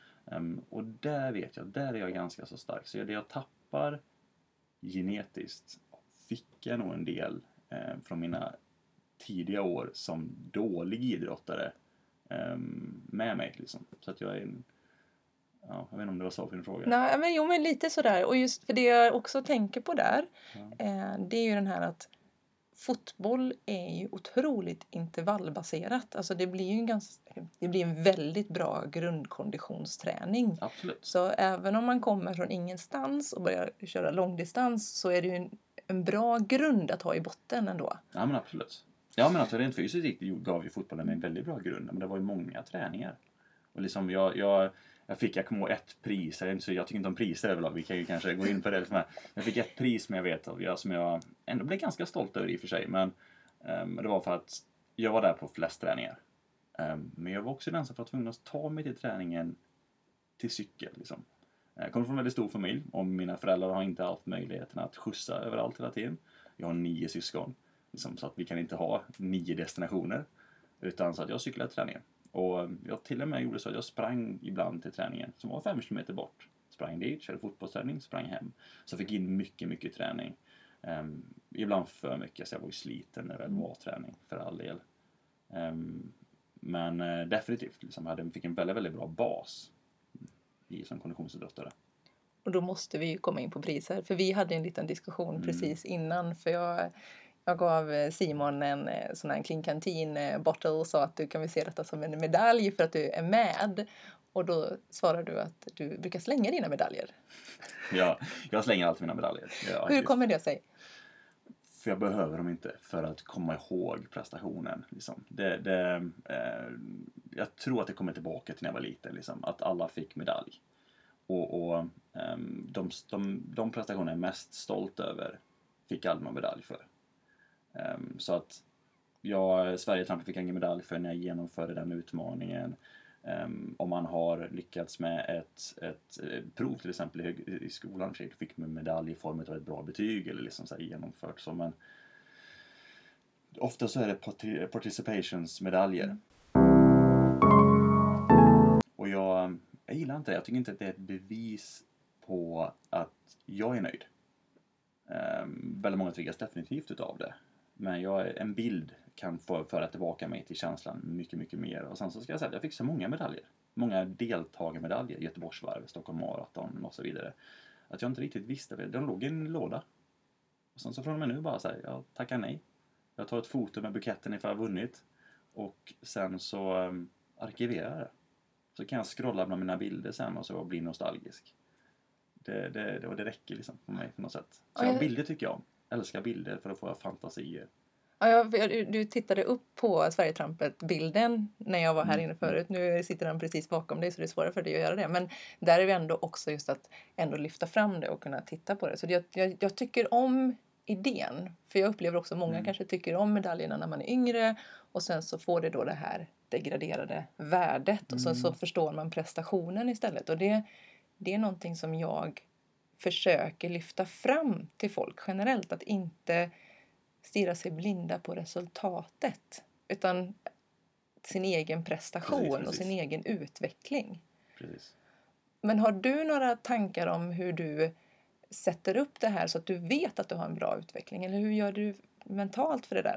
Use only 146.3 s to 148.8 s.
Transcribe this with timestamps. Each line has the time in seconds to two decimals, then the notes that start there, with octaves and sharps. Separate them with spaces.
146.55 C2 C3 E3
147.42 F#2 C#3 G#3 C#6
147.51 C6
147.59 C#6
148.29 E2 C#3 F#3 A3 A5
148.38 G#5
148.47 A5